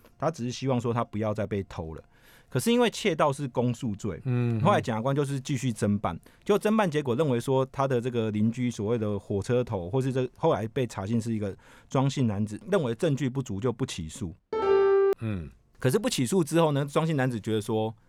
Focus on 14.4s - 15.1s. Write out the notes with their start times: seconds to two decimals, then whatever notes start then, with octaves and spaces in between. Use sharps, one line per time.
14.53 A4
14.62 G4